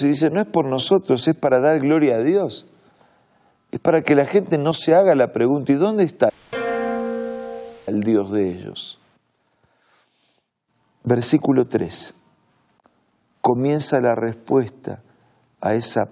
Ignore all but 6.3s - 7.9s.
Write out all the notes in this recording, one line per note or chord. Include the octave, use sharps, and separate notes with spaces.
A#3 C4